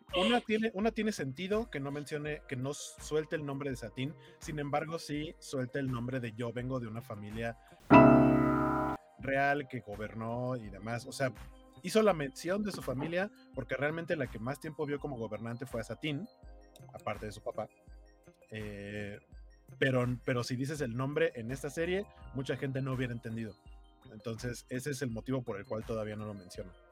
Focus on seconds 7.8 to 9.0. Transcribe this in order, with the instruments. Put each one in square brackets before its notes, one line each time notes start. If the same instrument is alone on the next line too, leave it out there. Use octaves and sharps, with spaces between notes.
[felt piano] C#2 B2 D#4 E5 B5 E7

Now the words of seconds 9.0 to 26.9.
real que gobernó y demás. O sea, hizo la mención de su familia porque realmente la que más tiempo vio como gobernante fue a Satín, aparte de su papá. Eh, pero, pero si dices el nombre en esta serie, mucha gente no hubiera entendido. Entonces, ese es el motivo por el cual todavía no lo menciono.